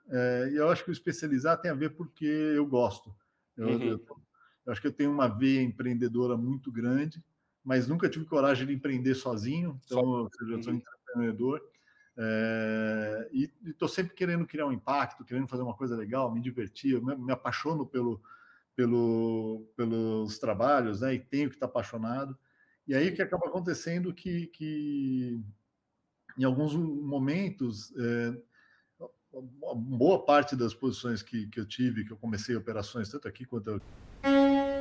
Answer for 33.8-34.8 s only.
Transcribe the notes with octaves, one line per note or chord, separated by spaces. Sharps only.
C#4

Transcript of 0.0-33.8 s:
É, e eu acho que o especializar tem a ver porque eu gosto. Eu, uhum. eu, eu, acho que eu tenho uma veia empreendedora muito grande, mas nunca tive coragem de empreender sozinho. Então, Só... eu sou uhum. empreendedor. É, e estou sempre querendo criar um impacto, querendo fazer uma coisa legal, me divertir, eu me, me apaixono pelo, pelo, pelos trabalhos, né? E tenho que estar apaixonado. E aí o que acaba acontecendo que, que em alguns momentos, é, boa parte das posições que, que eu tive, que eu comecei operações, tanto aqui quanto